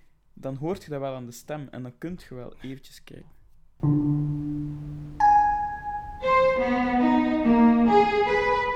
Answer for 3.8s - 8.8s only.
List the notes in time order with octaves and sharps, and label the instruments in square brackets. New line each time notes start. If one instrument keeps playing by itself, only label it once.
[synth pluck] D3
G#5
[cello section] C5
B3
D#4
A#3
G#4
B4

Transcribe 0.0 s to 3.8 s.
dan hoort je dat wel aan de stem en dan kunt je wel eventjes kijken.